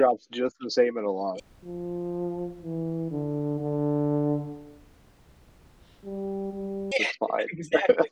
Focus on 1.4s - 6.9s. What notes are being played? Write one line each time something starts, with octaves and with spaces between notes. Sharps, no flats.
F3
E3
D3
D3
G3
G3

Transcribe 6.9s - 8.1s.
It's fine. exactly.